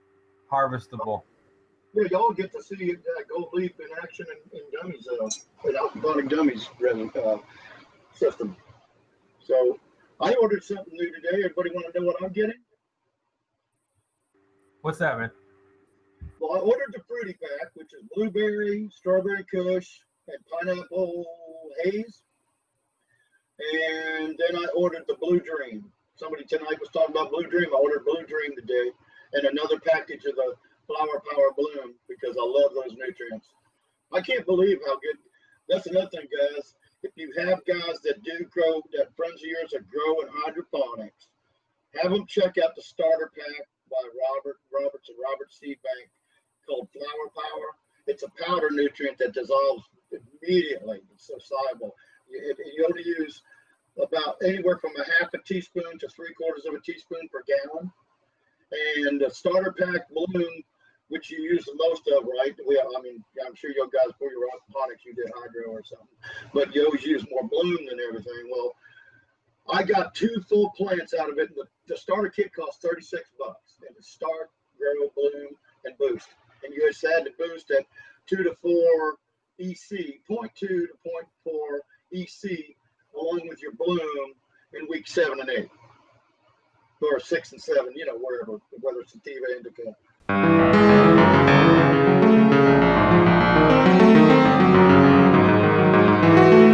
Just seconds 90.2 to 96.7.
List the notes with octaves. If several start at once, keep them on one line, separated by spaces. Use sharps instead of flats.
G2
E3
A1
G#3
G1
E3
F#2
C#3
G1
E3
C#3
C#3
F#3
A3
C#3
C#3
A#1
A#1
G#2
F3
A#1
A#1
D#3
C4
F#3
A3
D#3
C4
G1
F#3
F#2
C#3
G1
F#3
G#2
G#2
D#3
F#3
G#2
G#2
E3
F#4
A3